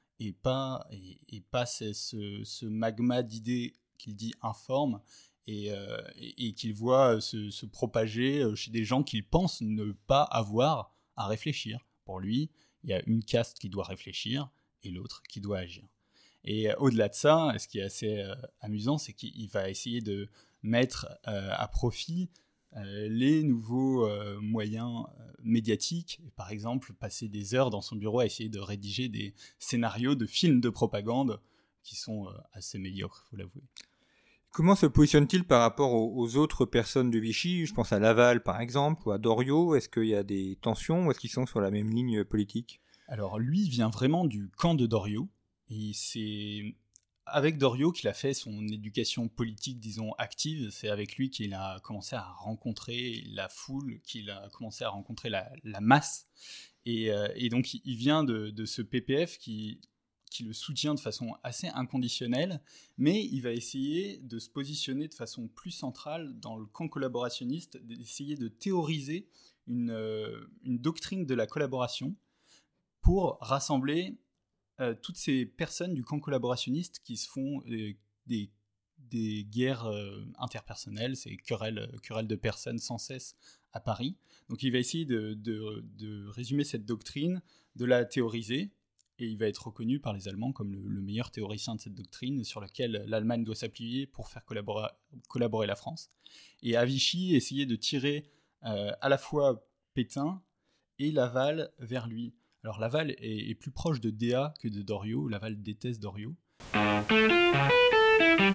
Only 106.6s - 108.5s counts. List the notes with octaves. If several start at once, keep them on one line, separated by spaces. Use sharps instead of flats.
G#2
A3
F4
C#3
B4
A4
E4
G3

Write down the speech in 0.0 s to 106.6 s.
et pas, et, pas ce, ce, magma d'idées qu'il dit informe et, euh, et, qu'il voit se, se, propager euh, chez des gens qu'il pense ne pas avoir à réfléchir. Pour lui, il y a une caste qui doit réfléchir et l'autre qui doit agir. Et au-delà de ça, ce qui est assez euh, amusant, c'est qu'il va essayer de mettre à profit les nouveaux moyens médiatiques, par exemple passer des heures dans son bureau à essayer de rédiger des scénarios de films de propagande qui sont assez médiocres, faut l'avouer. Comment se positionne-t-il par rapport aux, autres personnes de Vichy? Je pense à Laval par exemple, ou à Doriot. Est-ce qu'il y a des tensions ou est-ce qu'ils sont sur la même ligne politique? Alors lui vient vraiment du camp de Doriot, et c'est avec Dorio qu'il a fait son éducation politique, disons, active. C'est avec lui qu'il a commencé à rencontrer la foule, qu'il a commencé à rencontrer la, masse. Euh, et, donc, il vient de, ce PPF qui, le soutient de façon assez inconditionnelle, mais il va essayer de se positionner de façon plus centrale dans le camp collaborationniste, d'essayer de théoriser une, euh, une doctrine de la collaboration pour rassembler euh, toutes ces personnes du camp collaborationniste qui se font euh, des, guerres euh, interpersonnelles, ces querelles, querelles de personnes sans cesse à Paris. Donc il va essayer de, résumer cette doctrine, de la théoriser, et il va être reconnu par les Allemands comme le, meilleur théoricien de cette doctrine sur laquelle l'Allemagne doit s'appuyer pour faire collaborer, collaborer, la France. Et à Vichy, essayer de tirer à la fois Pétain et Laval vers lui. Alors Laval est, plus proche de Déa que de Doriot. Laval déteste Doriot.